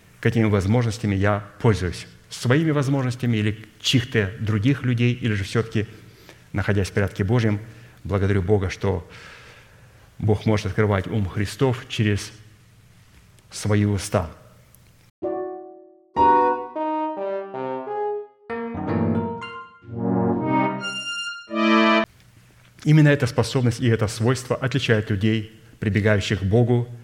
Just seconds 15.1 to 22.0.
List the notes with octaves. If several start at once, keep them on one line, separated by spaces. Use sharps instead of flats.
E4 F#4 D5
B3 D4 F#4 G4 B4 A#5
D#4
G3
C3
G#4
A#3
F#2 D#3
G2 A#2 E3 F#3 A3 A#3
A#4
C6 F6
F#2 A#2
C3 G3 D#4
F6
A3 E4 D5 D#5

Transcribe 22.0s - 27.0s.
Именно эта способность и это свойство отличает людей, прибегающих к Богу,